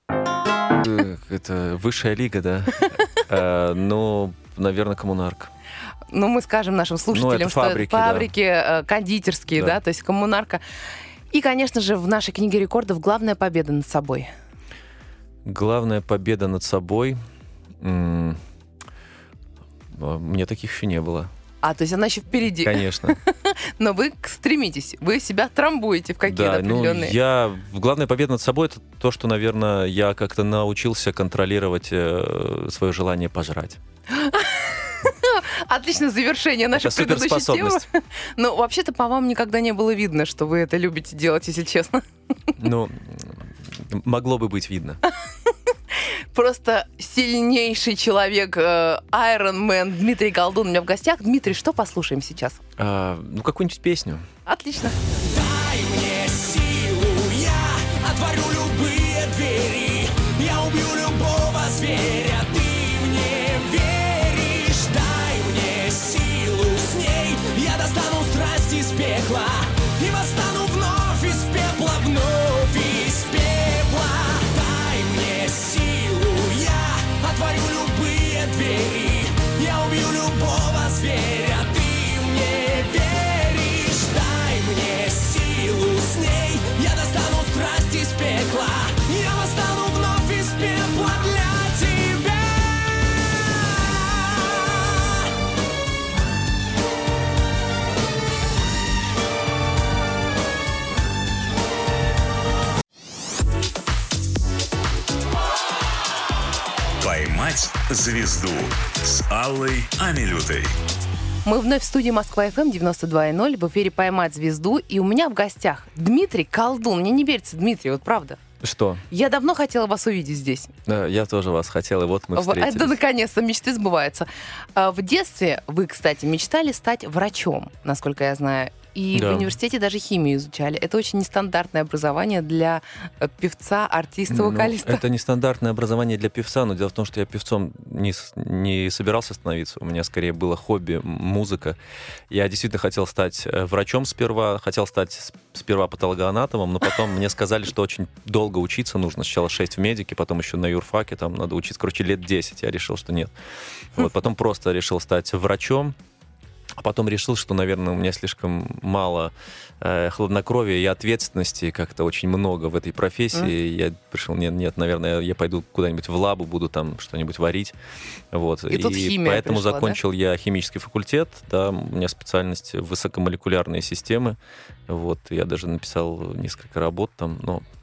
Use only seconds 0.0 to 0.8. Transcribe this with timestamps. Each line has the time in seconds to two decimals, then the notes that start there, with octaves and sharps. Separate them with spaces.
0.09 G#1 C5
0.26 F4
0.45 G#3 G#4 E5 E6 F6
0.70 E2 A2 D3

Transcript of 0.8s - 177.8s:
Это высшая лига, да. Э, Ну, наверное, коммунарка. Ну, мы скажем нашим слушателям, это что фабрики, это да. фабрики э, кондитерские, да. Да. то есть коммунарка. И, конечно же, в нашей книге рекордов главная победа над собой. Главная победа над собой. М, а, Мне таких еще не было. А, то есть она еще впереди. Конечно. Но вы стремитесь, вы себя трамбуете в какие-то Да, ну определенные... я... Главная победа над собой это то, что, наверное, я как-то научился контролировать э, свое желание пожрать. Отличное завершение нашей Это предыдущей темы. Но вообще-то по вам никогда не было видно, что вы это любите делать, если честно. Ну, могло бы быть видно. Просто сильнейший человек, э, Iron Man Дмитрий Голдун у меня в гостях. Дмитрий, что послушаем сейчас? А, ну, какую-нибудь песню. Отлично. Дай мне силу, я отворю из пекла звезду» с Аллой Амилютой. Мы вновь в студии Москва-ФМ 92.0 в эфире «Поймать звезду». И у меня в гостях Дмитрий Колдун. Мне не верится, Дмитрий, вот правда. Что? Я давно хотела вас увидеть здесь. Да, я тоже вас хотел, и вот мы встретились. Это наконец-то мечты сбываются. А, в детстве вы, кстати, мечтали стать врачом, насколько я знаю. И Да. в университете даже химию изучали. Это очень нестандартное образование для э, певца, артиста, Ну, вокалиста. это нестандартное образование для певца, но дело в том, что я певцом не, не собирался становиться. У меня скорее было хобби, музыка. Я действительно хотел стать э, врачом сперва, хотел стать сперва патологоанатомом, но потом мне сказали, что очень долго учиться нужно. Сначала 6 в медике, потом еще на юрфаке, там надо учиться, короче, лет 10. Я решил, что нет. Вот, потом просто решил стать врачом. А потом решил, что, наверное, у меня слишком мало э, хладнокровия и ответственности, как-то очень много в этой профессии. Я решил, нет, нет, наверное, я пойду куда-нибудь в лабу, буду там что-нибудь варить. Вот. И тут химия поэтому пришла, да? закончил я химический факультет, да, у меня специальность высокомолекулярные системы. Вот, я даже написал несколько работ там, но